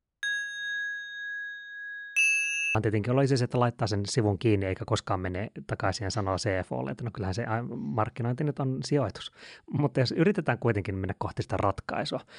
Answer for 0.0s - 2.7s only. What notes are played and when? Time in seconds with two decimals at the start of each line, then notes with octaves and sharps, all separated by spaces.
0.23 G#6
2.16 E7 F7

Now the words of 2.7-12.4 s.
on tietenkin olisi se, että laittaa sen sivun kiinni eikä koskaan mene takaisin ja sanoa CFOlle, että no kyllähän se markkinointi nyt on sijoitus. Mutta jos yritetään kuitenkin mennä kohti sitä ratkaisua,